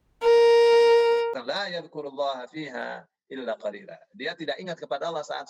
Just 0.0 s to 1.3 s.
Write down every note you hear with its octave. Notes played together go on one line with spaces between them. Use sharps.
A#4